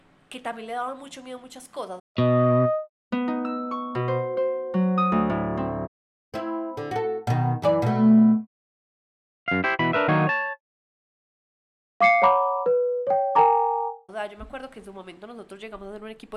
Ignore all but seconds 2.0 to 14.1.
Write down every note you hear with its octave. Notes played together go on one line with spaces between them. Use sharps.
B2 D#5
B3
D#4
E6
C#6
B2
C5
C5
F#3
D#6
D2
A2
C4
C4 E4
D3
F#4 A4
B2 D#3
F#2 E3 D5
B2 A3
F#2 F5
E4 G4 C5
B2 E3 B5
D4 A#4 B4 E5
D3 D#3 F#3 A#3 D#4 C#5
C#5 A5
F5 D6 C7 C#7
C#5 F#5 A#5 B5 D6
B4
C#5 G5
A#4 G5 G#5 A#5 D6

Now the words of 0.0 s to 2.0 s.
que también le daban mucho miedo a muchas cosas.